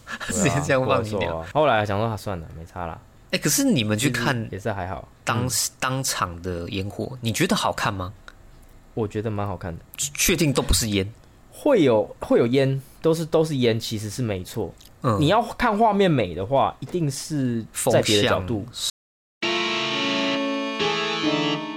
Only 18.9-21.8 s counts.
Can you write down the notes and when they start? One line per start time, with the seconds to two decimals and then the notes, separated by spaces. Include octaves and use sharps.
19.43 A3 E4 F4 A#4
19.93 C#4
20.80 E3 G#4 A4
21.23 D3 D#4